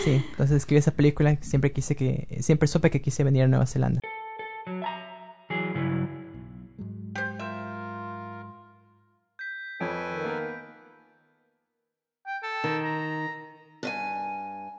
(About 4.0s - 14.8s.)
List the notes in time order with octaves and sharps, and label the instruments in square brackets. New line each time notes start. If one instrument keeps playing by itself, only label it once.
[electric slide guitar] A4
A4
F#3
E5 A5 A#5
E3 F#3 G#4
G2 C#3 F#3 E4
[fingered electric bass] B1
G#2 F#3 G#3
[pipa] G4 C5
[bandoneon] F4 A#4 [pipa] E5
[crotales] G6 B6
[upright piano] F2 F3 C#5 [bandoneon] A4 B4 G#5 [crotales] D7
[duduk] D#3
[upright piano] A#3 B3 A#4
[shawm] G5
A4
[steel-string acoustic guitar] D#3
[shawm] A#5
[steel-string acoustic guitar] G2 B4 G#5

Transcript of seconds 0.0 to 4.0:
Sí, sí. Entonces escribí esa película, siempre quise que, siempre supe que quise venir a Nueva Zelanda.